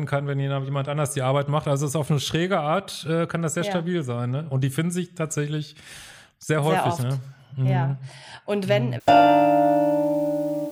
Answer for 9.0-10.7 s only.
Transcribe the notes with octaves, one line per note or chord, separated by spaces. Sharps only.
D#3 D4 F5 A5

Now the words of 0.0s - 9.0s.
kann, wenn jemand anders die Arbeit macht. Also es ist auf eine schräge Art, äh, kann das sehr ja. stabil sein. Ne? Und die finden sich tatsächlich sehr häufig. Sehr ne? Mhm. Ja. Und wenn, mhm.